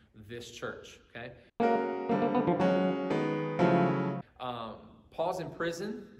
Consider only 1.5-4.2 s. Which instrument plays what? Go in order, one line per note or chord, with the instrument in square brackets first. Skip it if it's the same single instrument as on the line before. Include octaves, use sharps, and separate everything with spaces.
[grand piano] G#3 C#4 F#4 A#4 [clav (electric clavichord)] A#3
[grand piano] D3 G3 C4 [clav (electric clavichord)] A#3
[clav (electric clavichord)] A#3
B3
F3
[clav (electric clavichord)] F#3 [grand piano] G#3 C#4 F#4
[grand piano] D#3 G#3 B3
[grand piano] C#3 F#3 A3 C#4 E4 [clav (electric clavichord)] F3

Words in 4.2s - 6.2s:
Um, Paul's in prison.